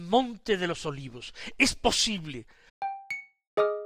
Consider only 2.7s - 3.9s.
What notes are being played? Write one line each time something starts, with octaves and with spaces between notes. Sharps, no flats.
G5
C#7
G#4 D#5 D6 D#6 F6